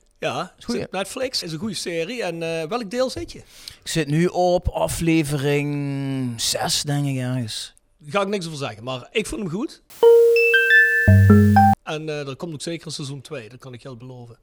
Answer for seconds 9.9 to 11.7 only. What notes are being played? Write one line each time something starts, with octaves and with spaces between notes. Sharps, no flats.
A#4
E7
G6
A6
G2
G#3
G5